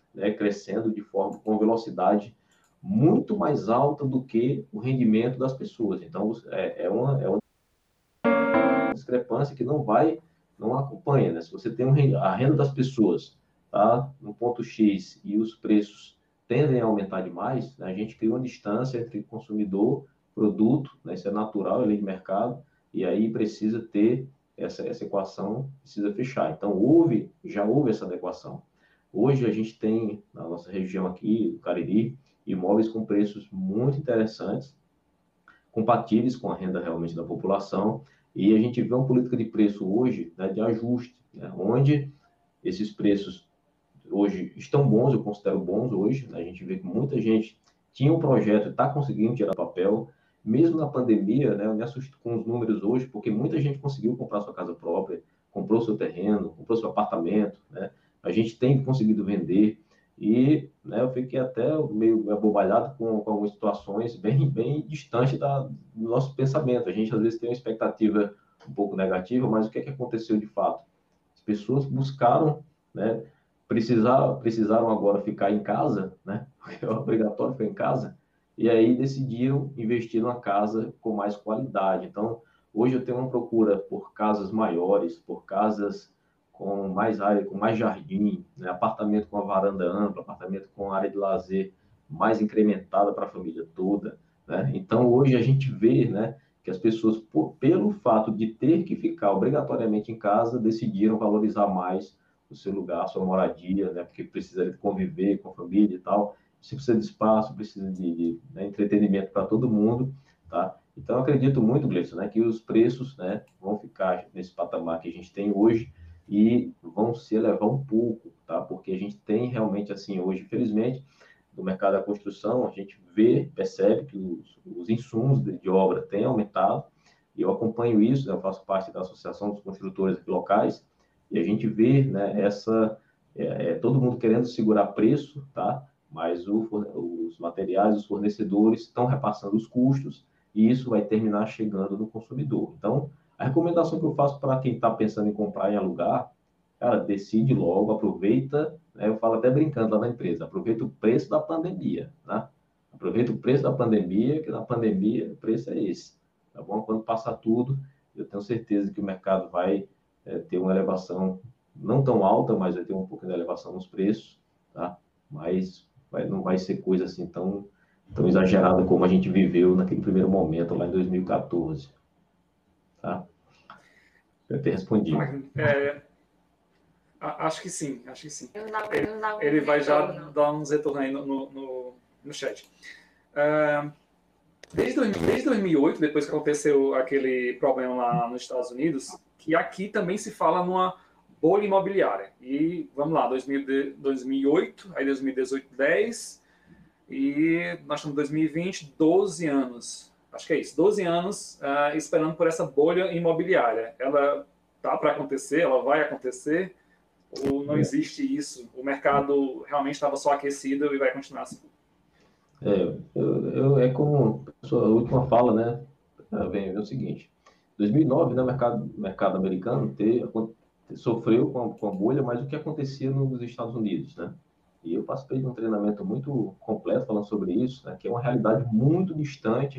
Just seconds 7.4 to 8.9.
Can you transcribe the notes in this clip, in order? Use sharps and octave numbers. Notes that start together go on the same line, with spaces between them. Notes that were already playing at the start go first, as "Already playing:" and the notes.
A#3 C#4
C4 E4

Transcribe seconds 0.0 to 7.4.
né, crescendo de forma com velocidade muito mais alta do que o rendimento das pessoas. Então, é, é, uma, é uma